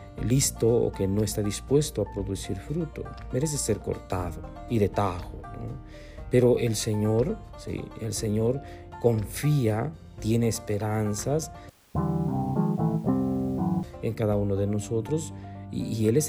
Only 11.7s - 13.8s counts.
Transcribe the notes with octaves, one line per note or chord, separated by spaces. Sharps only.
E2 D3 E3 G3
C#2 G2 C3
D#3 F3 G#3
A#1 D#3 E3 A3
F1 C2 G3 C4
D1 C2 F#2 E3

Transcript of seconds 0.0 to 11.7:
listo o que no está dispuesto a producir fruto, merece ser cortado y de tajo. Pero el Señor, sí, el Señor confía, tiene esperanzas